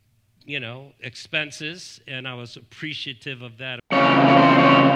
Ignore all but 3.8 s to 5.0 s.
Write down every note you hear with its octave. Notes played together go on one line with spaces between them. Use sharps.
F2 C#3 E3 C#5
C#5
C5
C#5